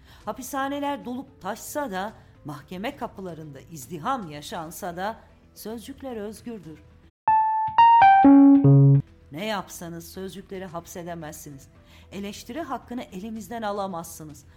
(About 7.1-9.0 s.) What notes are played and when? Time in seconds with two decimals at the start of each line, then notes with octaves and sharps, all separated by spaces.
7.28 A5
7.78 A#5
8.02 G5
8.25 C#4
8.64 C#3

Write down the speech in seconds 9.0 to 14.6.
Ne yapsanız sözcükleri hapsedemezsiniz. Eleştiri hakkını elimizden alamazsınız.